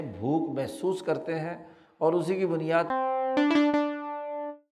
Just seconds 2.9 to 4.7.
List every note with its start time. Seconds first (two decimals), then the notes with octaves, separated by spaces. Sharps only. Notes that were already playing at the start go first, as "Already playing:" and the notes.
Already playing: C4
3.37 D4
3.50 E4
3.55 D4
3.74 D4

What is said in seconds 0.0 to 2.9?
بھوک محسوس کرتے ہیں اور اسی کی بنیاد